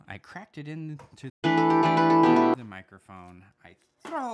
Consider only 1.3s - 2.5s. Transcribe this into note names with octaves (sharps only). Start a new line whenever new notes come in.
E3 A3 D4 B4
A4
G4
E3 A3 D4 D5
B4
A4
B2 B3 D4 G4
E4